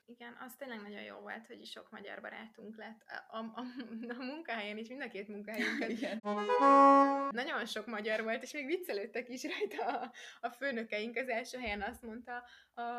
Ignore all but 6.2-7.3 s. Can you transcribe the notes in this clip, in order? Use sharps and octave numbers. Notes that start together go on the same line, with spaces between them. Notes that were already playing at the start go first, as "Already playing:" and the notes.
G#3
G#4
B4
C#4